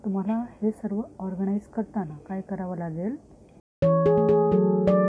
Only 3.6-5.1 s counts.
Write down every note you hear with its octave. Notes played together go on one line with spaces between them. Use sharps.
E3 C#5
G#4
A3
G#4
F#3 A4
F#3 D5